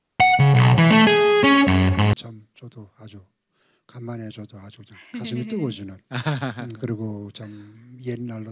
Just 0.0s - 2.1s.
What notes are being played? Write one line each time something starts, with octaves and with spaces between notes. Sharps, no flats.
F#5
C#3
B1
E3
A3
G#4
C#4
F#2
G#2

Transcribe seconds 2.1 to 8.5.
참 저도 아주 간만에 저도 아주 그냥 가슴이 뜨거워지는 음, 그리고 참 옛날로